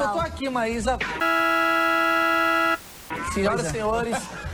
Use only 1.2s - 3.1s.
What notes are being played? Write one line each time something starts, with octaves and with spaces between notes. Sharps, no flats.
E4 E5 G#5 F6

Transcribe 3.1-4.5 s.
Senhoras e é. senhores,